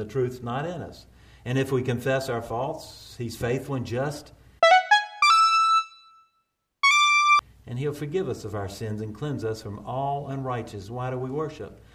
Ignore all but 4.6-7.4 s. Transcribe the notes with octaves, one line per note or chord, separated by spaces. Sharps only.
E5
F#5
G#5
D6
E6
C#6
D6